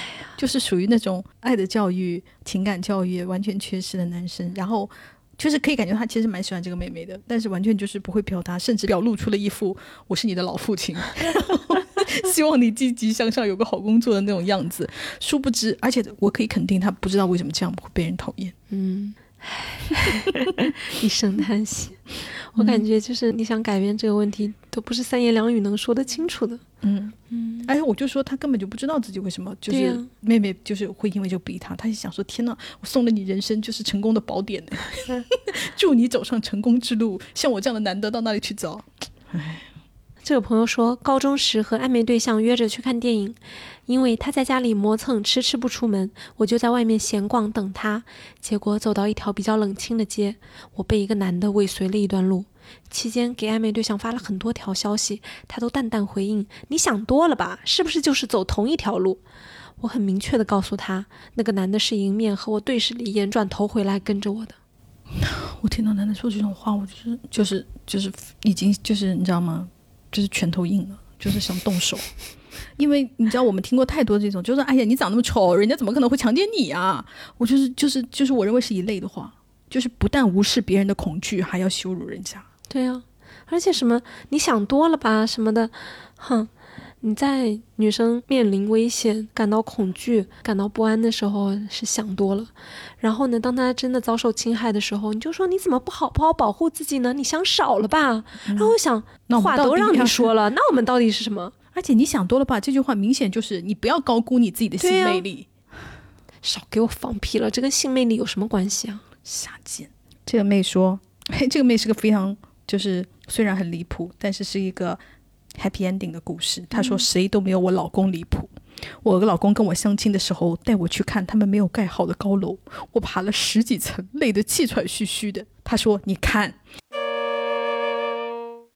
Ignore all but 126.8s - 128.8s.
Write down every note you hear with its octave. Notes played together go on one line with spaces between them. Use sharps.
A#3 C#5 D5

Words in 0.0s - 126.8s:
就是属于那种爱的教育、情感教育完全缺失的男生。然后就是可以感觉他其实蛮喜欢这个妹妹的，但是完全就是不会表达，甚至表露出了一副我是你的老父亲，然 后希望你积极向上，有个好工作的那种样子。殊不知，而且我可以肯定，他不知道为什么这样会被人讨厌。嗯，一声叹息。我感觉就是你想改变这个问题，都不是三言两语能说得清楚的。嗯，嗯，哎我就说他根本就不知道自己为什么就是妹妹就是会因为就逼他，他就想说天呐，我送了你人生就是成功的宝典呢，祝你走上成功之路。像我这样的难得到那里去找？这个朋友说，高中时和暧昧对象约着去看电影，因为他在家里磨蹭，迟迟不出门，我就在外面闲逛等他。结果走到一条比较冷清的街，我被一个男的尾随了一段路。期间给暧昧对象发了很多条消息，他都淡淡回应：“你想多了吧？是不是就是走同一条路？”我很明确的告诉他，那个男的是迎面和我对视了一眼，转头回来跟着我的。我听到男的说这种话，我就是就是就是已经就是你知道吗？就是拳头硬了，就是想动手。因为你知道，我们听过太多这种，就是哎呀，你长那么丑，人家怎么可能会强奸你啊？我就是就是就是我认为是一类的话，就是不但无视别人的恐惧，还要羞辱人家。对呀、而且什么你想多了吧什么的，哼，你在女生面临危险、感到恐惧、感到不安的时候是想多了，然后呢，当她真的遭受侵害的时候，你就说你怎么不好不好保护自己呢？你想少了吧？然后我想，那我话都让你说了，那我们到底是什么？而且你想多了吧？这句话明显就是你不要高估你自己的性魅力，少给我放屁了，这跟性魅力有什么关系啊？下贱。这个妹说，嘿， 这个妹是个非常就是虽然很离谱，但是是一个 happy ending 的故事。她说谁都没有我老公离谱。我老公跟我相亲的时候，带我去看他们没有盖好的高楼，我爬了十几层，累得气喘吁吁的。他说：“你看，